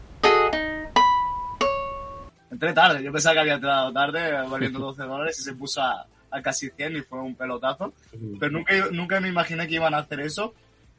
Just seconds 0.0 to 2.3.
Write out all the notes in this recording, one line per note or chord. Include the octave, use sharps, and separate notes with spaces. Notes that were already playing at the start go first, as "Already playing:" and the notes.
F#4 G#4 A4 D#5
D#4
B5
C#5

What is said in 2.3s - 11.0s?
Entré tarde, yo pensaba que había entrado tarde valiendo 12 dólares y se puso a, a casi 100 y fue un pelotazo. Pero nunca, nunca me imaginé que iban a hacer eso